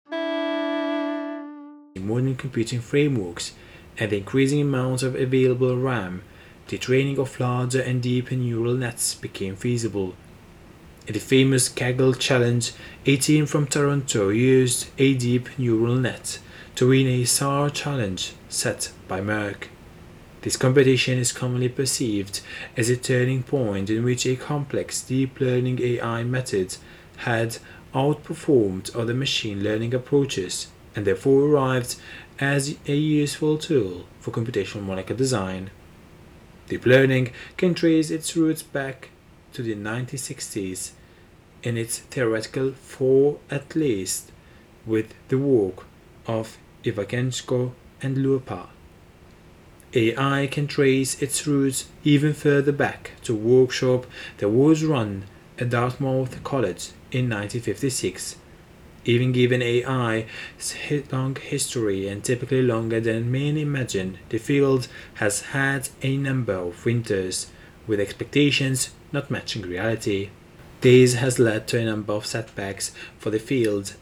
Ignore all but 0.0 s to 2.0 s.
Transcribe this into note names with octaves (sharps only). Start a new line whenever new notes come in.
D4 E4